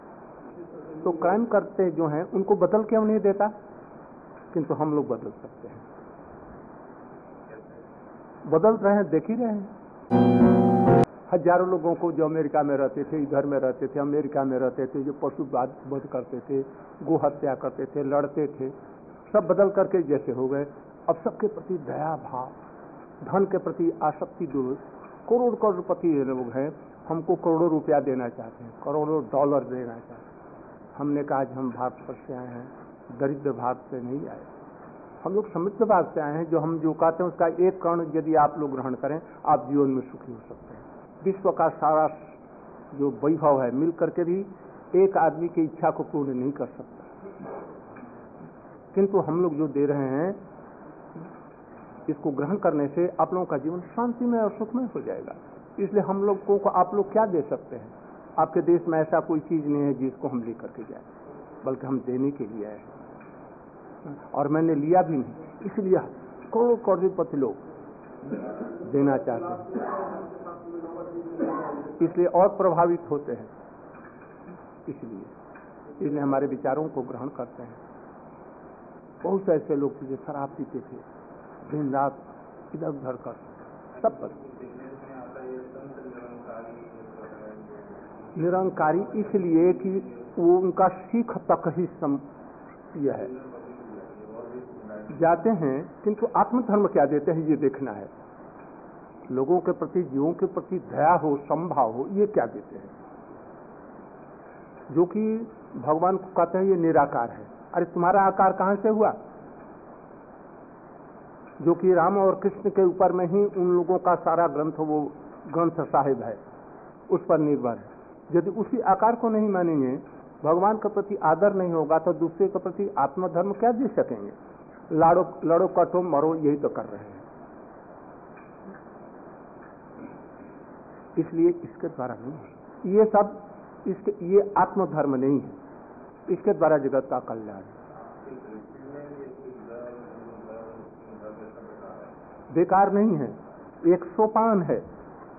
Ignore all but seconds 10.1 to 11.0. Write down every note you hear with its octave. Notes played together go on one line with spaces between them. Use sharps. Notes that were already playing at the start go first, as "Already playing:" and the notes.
Already playing: A#2 F#3 B3 G5
A#2 F#3 B3
C3 F3 A#3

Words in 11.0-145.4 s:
हज़ारों लोगों को जो अमेरिका में रहते थे, इधर में रहते थे, अमेरिका में रहते थे, जो पशु वध करते थे, गो हत्या करते थे, लड़ते थे, सब बदल करके जैसे हो गए। अब सबके प्रति दया भाव, धन के प्रति आसक्ति दूर। करोड़ करोड़पति लोग हैं, हमको करोड़ों रुपया देना चाहते हैं, करोड़ों डॉलर देना चाहते हैं। हमने कहा, आज हम भारत पर से आए हैं, दरिद्र भारत से नहीं आए। हम लोग समृद्ध भारत से आए हैं, जो हम जो कहते हैं, उसका एक कर्ण यदि आप लोग ग्रहण करें, आप जीवन में सुखी हो सकते हैं। विश्व का सारा जो वैभव है मिल करके भी एक आदमी की इच्छा को पूर्ण नहीं कर सकता। किंतु हम लोग जो दे रहे हैं, इसको ग्रहण करने से आप लोगों का जीवन शांति में और सुखमय हो जाएगा। इसलिए हम लोगों को आप लोग क्या दे सकते हैं? आपके देश में ऐसा कोई चीज़ नहीं है जिसको हम लेकर के जाए, बल्कि हम देने के लिए आए और मैंने लिया भी नहीं, इसलिए करोड़ करोड़पति लोग देना चाहते हैं। इसलिए और प्रभावित होते हैं। इसलिए इसलिए हमारे विचारों को ग्रहण करते हैं। बहुत ऐसे लोग थे जो शराब पीते थे, दिन रात इधर उधर कर, सब पर। निरंकारी इसलिए कि वो उनका सीख तक ही सम यह है। जाते हैं, किंतु आत्मधर्म क्या देते हैं, ये देखना है। लोगों के प्रति, जीवों के प्रति दया हो संभाव हो, ये क्या देते हैं? जो कि भगवान को कहते हैं ये निराकार है। अरे तुम्हारा आकार कहाँ से हुआ? जो कि राम और कृष्ण के ऊपर में ही उन लोगों का सारा ग्रंथ, वो ग्रंथ साहिब है, उस पर निर्भर है। यदि उसी आकार को नहीं मानेंगे, भगवान के प्रति आदर नहीं होगा तो दूसरे के प्रति आत्मधर्म क्या दे सकेंगे? लाड़ो, लड़ो, कटो, मरो, यही तो कर रहे हैं। इसलिए इसके द्वारा नहीं है। ये सब इसके, ये आत्मधर्म नहीं है। इसके द्वारा जगत का कल्याण बेकार नहीं है। एक सोपान है।